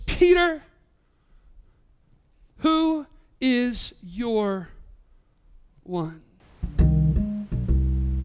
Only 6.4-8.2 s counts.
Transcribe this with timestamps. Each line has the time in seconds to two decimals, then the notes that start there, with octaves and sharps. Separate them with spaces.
6.63 D3
6.79 C2 D#3
7.16 G#3
7.52 B1
7.68 F1 C2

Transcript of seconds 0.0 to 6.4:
Peter. Who is your one?